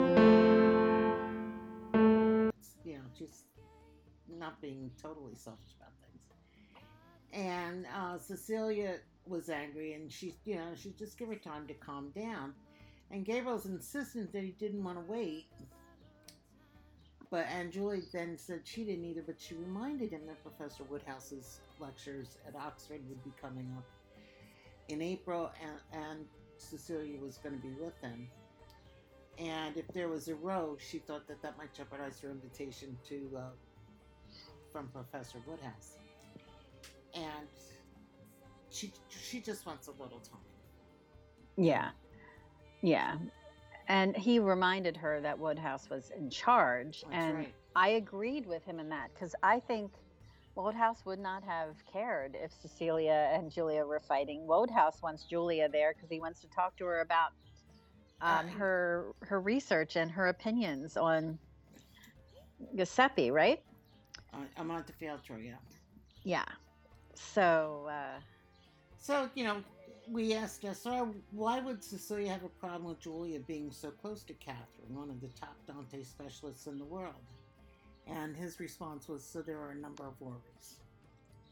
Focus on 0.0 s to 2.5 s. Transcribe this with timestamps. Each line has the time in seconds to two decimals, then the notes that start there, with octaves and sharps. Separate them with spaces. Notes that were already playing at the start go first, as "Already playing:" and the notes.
Already playing: F3 C4
0.17 A3
1.94 A3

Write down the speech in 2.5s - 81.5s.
It's you know, she's not being totally selfish about things. And uh, Cecilia was angry, and she, you know, she just give her time to calm down. And Gabriel's insistent that he didn't want to wait. But and Julie then said she didn't either, but she reminded him that Professor Wodehouse's lectures at Oxford would be coming up in April, and, and Cecilia was going to be with them. And if there was a row, she thought that that might jeopardize her invitation to uh, from Professor Wodehouse. And she she just wants a little time. Yeah. Yeah. And he reminded her that Wodehouse was in charge. That's and right. I agreed with him in that because I think Wodehouse would not have cared if Cecilia and Julia were fighting. Wodehouse wants Julia there because he wants to talk to her about um, Uh, her her research and her opinions on Giuseppe, right? Uh, I'm Montefeltro, yeah. Yeah. So uh, So, you know, we asked SR, why would Cecilia have a problem with Julia being so close to Catherine, one of the top Dante specialists in the world? And his response was, so there are a number of worries.